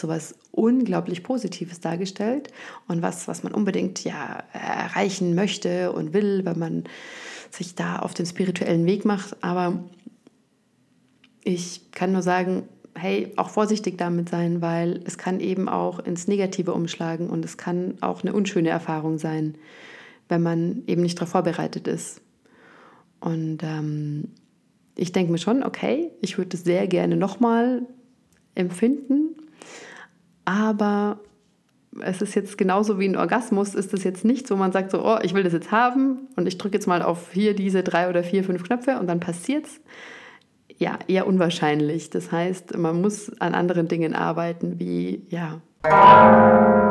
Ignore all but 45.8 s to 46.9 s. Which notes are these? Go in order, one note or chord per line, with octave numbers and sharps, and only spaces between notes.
D#3
G3
F3
A2
G#2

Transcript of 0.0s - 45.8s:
so etwas unglaublich Positives dargestellt und was, was man unbedingt ja erreichen möchte und will, wenn man sich da auf den spirituellen Weg macht. Aber ich kann nur sagen, hey, auch vorsichtig damit sein, weil es kann eben auch ins Negative umschlagen und es kann auch eine unschöne Erfahrung sein, wenn man eben nicht darauf vorbereitet ist. Und ähm, ich denke mir schon, okay, ich würde es sehr gerne nochmal empfinden, aber es ist jetzt genauso wie ein Orgasmus, ist es jetzt nicht so, man sagt so, oh, ich will das jetzt haben und ich drücke jetzt mal auf hier diese drei oder vier, fünf Knöpfe und dann passiert's ja, eher unwahrscheinlich. Das heißt, man muss an anderen Dingen arbeiten, wie ja,